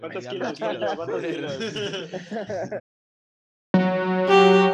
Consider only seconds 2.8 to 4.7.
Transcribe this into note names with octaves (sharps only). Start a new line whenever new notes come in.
F#3
G4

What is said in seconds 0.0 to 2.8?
Que me ¿Cuántos los kilos? kilos. ¿Cuántos.